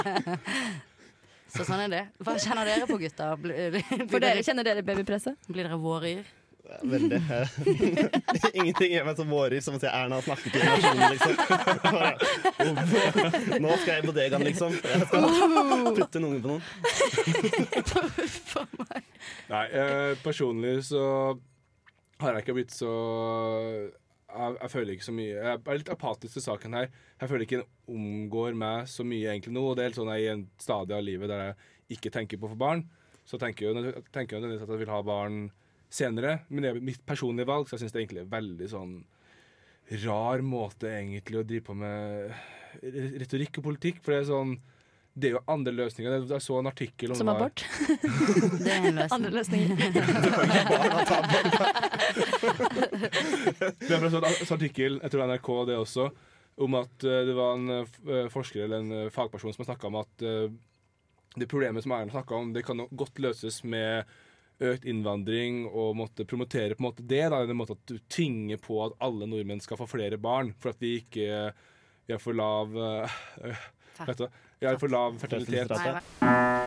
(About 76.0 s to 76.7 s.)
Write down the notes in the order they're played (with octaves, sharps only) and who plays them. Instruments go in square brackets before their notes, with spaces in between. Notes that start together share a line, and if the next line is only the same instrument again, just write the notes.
[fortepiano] B2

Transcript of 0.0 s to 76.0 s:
Så sånn er det. Hva kjenner dere på, gutter? Blir, blir, For dere dere, kjenner dere babypresset? blir dere våryr? Veldig. Ingenting gjør meg så vårer som å se Erna snakke til nasjonen, liksom. Nå skal jeg i bodegaen, liksom. Jeg skal putte en unge på noen. Nei, eh, personlig så har jeg ikke blitt så jeg, jeg føler ikke så mye Jeg er litt apatisk til saken her. Jeg føler ikke den omgår meg så mye egentlig nå. Og det er helt sånn jeg er i en stadie av livet der jeg ikke tenker på å få barn. Så tenker jeg jo tenker jeg nødvendigvis at jeg vil ha barn senere. Men det er mitt personlige valg, så jeg syns det egentlig er veldig sånn rar måte egentlig å drive på med retorikk og politikk. For det er sånn Det er jo andre løsninger. Jeg så en artikkel om Som det var- abort? Det er en Andre løsning. løsninger. Det er fra en artikkel, jeg tror NRK det også, om at eh, det var en eh, forsker eller en eh, fagperson som har snakka om at det problemet som Erna snakka om, det kan godt løses med økt innvandring og måtte promotere på en måte det. Da, en måte at du tvinger på at alle nordmenn skal få flere barn, for at vi ikke vi har for lav øh, vet du, Vi har for lav fertilitet.